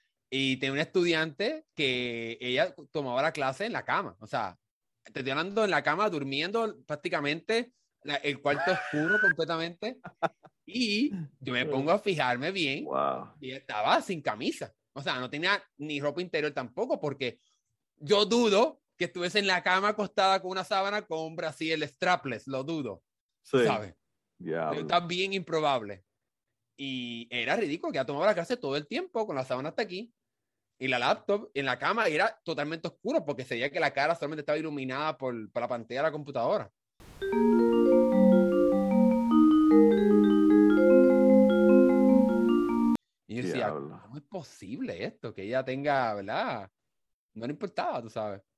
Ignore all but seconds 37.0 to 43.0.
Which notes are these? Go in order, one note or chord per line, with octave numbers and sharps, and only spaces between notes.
G4
A#3 G#4
F4
A#4
D4
C5
A#3
G3
F4
D4
G3
A#3
A#3
D#4
D#4
G#3 A#4
G#3 G4
G#4
D#4
G4
D#4
G#3 G#4
F4
C5
C4
C5
G#3
G#3
F4
C4
G#3
A#3
F4
D4
A#3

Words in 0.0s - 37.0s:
Y tenía un estudiante que ella tomaba la clase en la cama, o sea, te estoy hablando en la cama, durmiendo prácticamente, el cuarto oscuro completamente. Y yo me pongo a fijarme bien y estaba sin camisa. O sea, no tenía ni ropa interior tampoco, porque yo dudo que estuviese en la cama acostada con una sábana con un brasil strapless, lo dudo. Sí. ¿Sabes? Está bien improbable. Y era ridículo que ha tomado la clase todo el tiempo con la sábana hasta aquí y la laptop en la cama era totalmente oscuro porque se veía que la cara solamente estaba iluminada por, por la pantalla de la computadora.